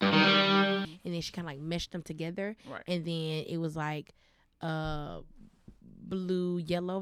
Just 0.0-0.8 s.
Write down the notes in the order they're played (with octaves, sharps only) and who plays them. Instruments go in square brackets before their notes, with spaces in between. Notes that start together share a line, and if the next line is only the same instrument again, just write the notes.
[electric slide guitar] G2
D#3
G3